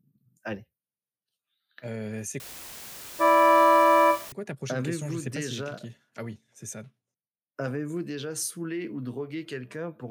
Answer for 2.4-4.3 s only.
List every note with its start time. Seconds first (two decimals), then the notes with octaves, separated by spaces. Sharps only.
3.20 E4 D5